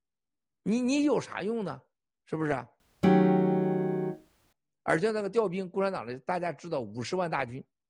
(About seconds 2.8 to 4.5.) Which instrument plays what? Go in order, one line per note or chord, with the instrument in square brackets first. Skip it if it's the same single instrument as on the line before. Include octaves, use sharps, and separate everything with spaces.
[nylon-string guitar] D#3 F#3 A3 C#4 G4